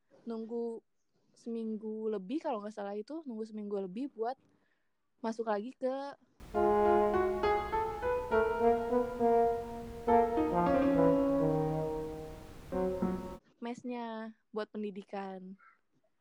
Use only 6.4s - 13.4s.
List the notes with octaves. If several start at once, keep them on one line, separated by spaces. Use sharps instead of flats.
G#3 F4
F4
F#4
G#4
A4
B4
A3 A#4
A#3
B3
A#3
A#3 A4
D#4
F3
C#4
C4
C#4
E3
D#3
F#3 C4
F#3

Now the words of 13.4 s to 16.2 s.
mesnya buat pendidikan